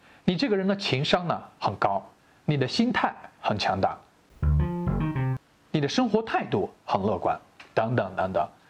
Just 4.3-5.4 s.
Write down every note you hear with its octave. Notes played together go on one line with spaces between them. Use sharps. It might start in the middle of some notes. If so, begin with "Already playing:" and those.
D2
F3
F#1
D#3
C3